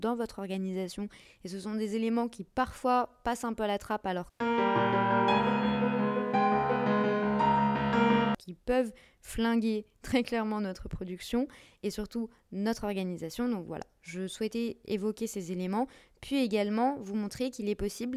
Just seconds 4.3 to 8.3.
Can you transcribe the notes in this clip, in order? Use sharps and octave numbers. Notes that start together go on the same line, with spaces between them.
A#3
G3
A#2
G3
A#3
C#2 G#5
B3
C#2
B3
G#3
B3
G#3 G5
C#2
B3
G#3
G#3
C#2
C#2 A#5
C#2
C#2
A#3
C#2